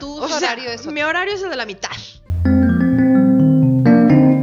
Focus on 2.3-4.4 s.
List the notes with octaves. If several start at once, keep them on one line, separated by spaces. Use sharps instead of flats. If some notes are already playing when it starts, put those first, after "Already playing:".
Already playing: F2
G#3 C4
A#3
F3
C4
A#2
C4
G3
D#3
C3
F3 A#3 D4
D3 C4 D#4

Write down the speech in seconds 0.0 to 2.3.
Tu O sea, horario es otro. Mi horario es el de la mitad.